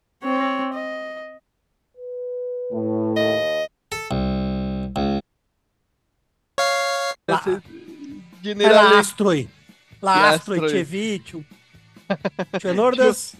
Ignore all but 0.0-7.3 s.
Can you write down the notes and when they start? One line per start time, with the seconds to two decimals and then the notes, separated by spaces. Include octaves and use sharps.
0.23 C4 C#5
0.73 D#5
1.97 B4
2.72 A2
3.16 D#2 D#5
3.92 A4
4.11 C2
4.96 C#2
6.58 C#5 F5 C7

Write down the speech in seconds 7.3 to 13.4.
La... Generale... La astroi. La astroj ĉe vi, ordas?